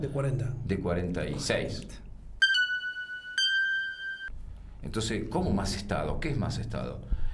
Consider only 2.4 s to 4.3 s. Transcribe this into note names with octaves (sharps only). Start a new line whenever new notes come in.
G6
F#6
G6